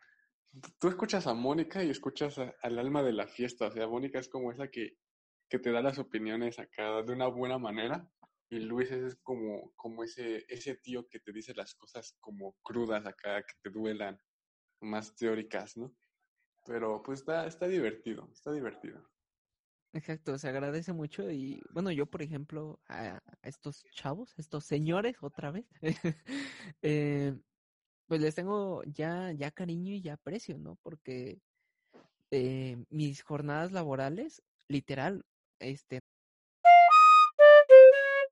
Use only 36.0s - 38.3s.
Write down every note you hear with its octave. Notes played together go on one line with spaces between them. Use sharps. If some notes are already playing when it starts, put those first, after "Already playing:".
F5
D#6
D5
C5
C#5